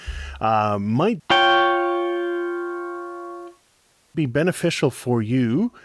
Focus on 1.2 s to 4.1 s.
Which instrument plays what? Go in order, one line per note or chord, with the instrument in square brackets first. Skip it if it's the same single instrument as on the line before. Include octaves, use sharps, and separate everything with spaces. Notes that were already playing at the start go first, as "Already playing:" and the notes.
[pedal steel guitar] F4 C#5 G5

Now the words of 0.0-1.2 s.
Uh, might